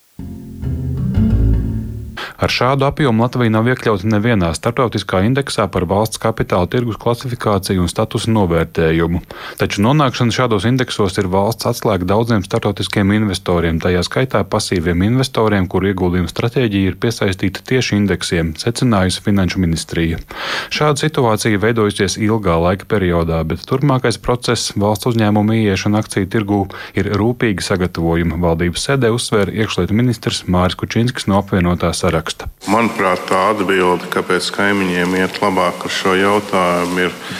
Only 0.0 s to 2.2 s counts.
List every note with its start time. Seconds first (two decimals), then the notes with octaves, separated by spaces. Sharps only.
0.19 F1
0.62 E2 C3
0.97 G3
1.14 F#1 A3
1.30 A1
1.53 D1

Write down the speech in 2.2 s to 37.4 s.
Ar šādu apjomu Latvija nav iekļauta nevienā starptautiskā indeksā par valsts kapitāla tirgus klasifikāciju un statusu novērtējumu. Taču nonākšana šādos indeksos ir valsts atslēga daudziem starptautiskiem investoriem, tajā skaitā pasīviem investoriem, kuru ieguldījumu stratēģija ir piesaistīta tieši indeksiem, secinājusi Finanšu ministrija. Šāda situācija veidojusies ilgā laika periodā, bet turpmākais process valsts uzņēmumu ieiešana akciju tirgū ir rūpīgi sagatavots sagatavojumu valdības sēdē uzsvēra iekšlietu ministrs Māris Kučinskis no apvienotā saraksta. Manuprāt, tā atbilde, kāpēc kaimiņiem iet labāk ar šo jautājumu, ir